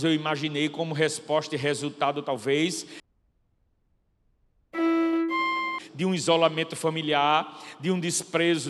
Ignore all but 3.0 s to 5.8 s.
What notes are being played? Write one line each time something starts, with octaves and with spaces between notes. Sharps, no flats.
E4
C6